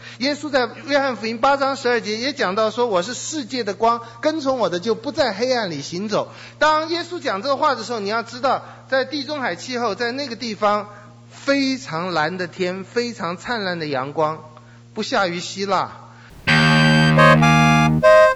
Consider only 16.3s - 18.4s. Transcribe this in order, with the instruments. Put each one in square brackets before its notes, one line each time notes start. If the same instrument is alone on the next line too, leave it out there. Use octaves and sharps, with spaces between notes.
[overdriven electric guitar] D#2 [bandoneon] G6
[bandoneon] C5 C#5 D#5
F5 G#5 D6
[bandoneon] C5 [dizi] D#5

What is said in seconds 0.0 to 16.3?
耶稣在约翰福音八章十二节也讲到说：“我是世界的光，跟从我的就不在黑暗里行走。”当耶稣讲这个话的时候，你要知道，在地中海气候，在那个地方非常蓝的天，非常灿烂的阳光，不下于希腊。